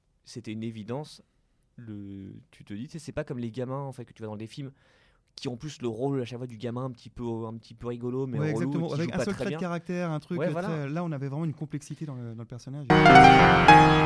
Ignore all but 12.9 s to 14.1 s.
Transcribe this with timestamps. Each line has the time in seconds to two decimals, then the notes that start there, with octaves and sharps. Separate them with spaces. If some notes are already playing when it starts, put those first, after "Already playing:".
Already playing: F2 D#3 F#3 F#5
13.06 C3 F5
13.15 F#5
13.24 G5
13.39 F2
13.68 D#3 G#5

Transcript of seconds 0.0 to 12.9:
c'était une évidence, le, tu te dis, c'est pas comme les gamins, en fait, que tu vas dans des films qui ont plus le rôle à chaque fois du gamin un petit peu, un petit peu rigolo, mais Ouais, relou, exactement. qui Avec joue un pas seul très trait bien. de caractère, un truc. Ouais, voilà. très- Là, on avait vraiment une complexité dans le, dans le personnage.